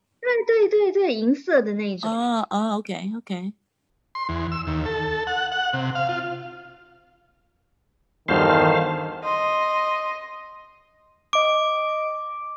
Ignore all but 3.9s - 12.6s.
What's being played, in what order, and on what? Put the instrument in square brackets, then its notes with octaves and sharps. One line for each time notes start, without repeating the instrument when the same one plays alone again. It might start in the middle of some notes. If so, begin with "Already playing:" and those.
[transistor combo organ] C6
E2
E6
D#2
A4
F#5
F#5
C3
F5
F4
[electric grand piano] E2 G2 [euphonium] D#3 [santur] B3 F#4 A4 [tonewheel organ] C5 F5
[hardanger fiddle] D#5 C6
[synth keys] D#5 D7 [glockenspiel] D6